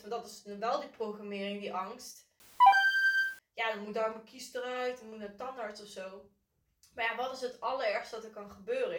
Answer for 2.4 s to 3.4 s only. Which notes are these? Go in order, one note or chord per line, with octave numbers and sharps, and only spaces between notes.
B5
G5
G6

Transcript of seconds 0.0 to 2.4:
Want dat is wel die programmering, die angst.